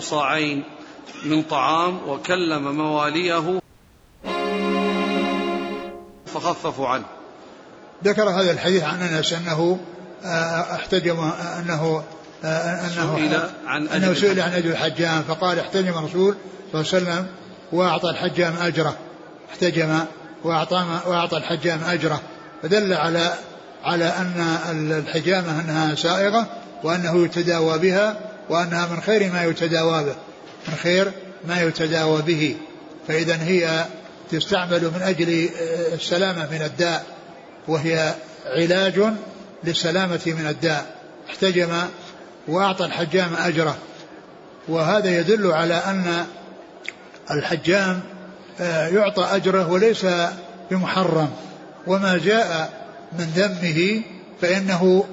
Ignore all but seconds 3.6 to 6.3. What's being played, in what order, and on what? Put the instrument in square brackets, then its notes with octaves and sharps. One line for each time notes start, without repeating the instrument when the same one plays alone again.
[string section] G3 G#3 C#4 F4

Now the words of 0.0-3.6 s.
صاعين من طعام وكلم مواليه